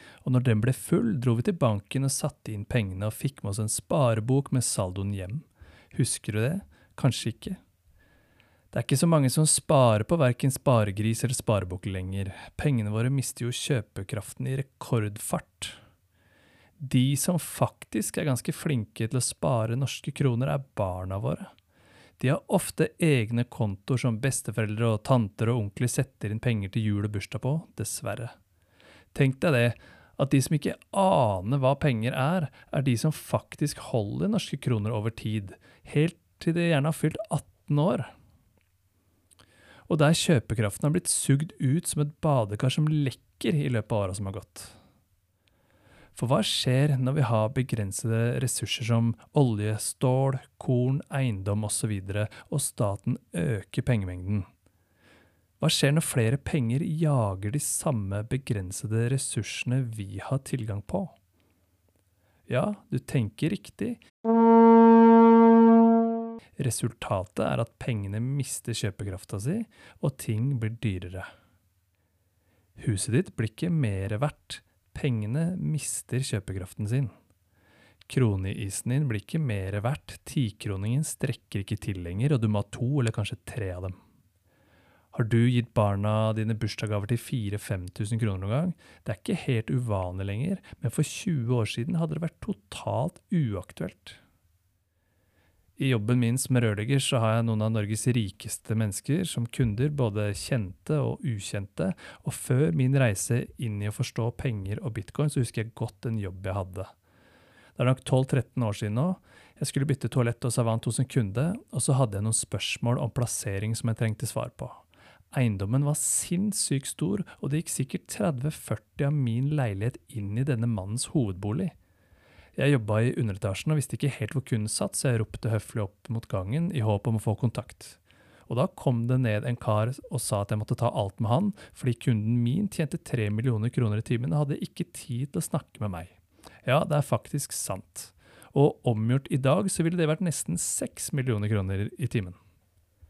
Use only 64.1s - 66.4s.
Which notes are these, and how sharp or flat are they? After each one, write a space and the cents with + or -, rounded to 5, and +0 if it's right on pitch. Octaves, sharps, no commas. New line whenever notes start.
A#3 -35